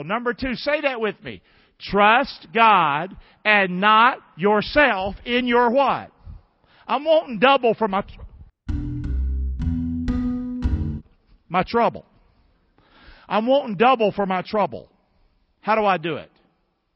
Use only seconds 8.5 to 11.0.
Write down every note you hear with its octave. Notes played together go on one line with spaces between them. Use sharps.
E1 D4
C2
E2 B3
B3
F1 D2